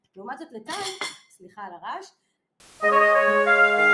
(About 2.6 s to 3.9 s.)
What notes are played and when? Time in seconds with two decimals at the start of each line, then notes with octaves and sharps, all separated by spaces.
2.82 G#3 D#5
2.91 C#5
2.99 D#5
3.14 C#5
3.29 G#3
3.46 F5
3.77 D#3 F5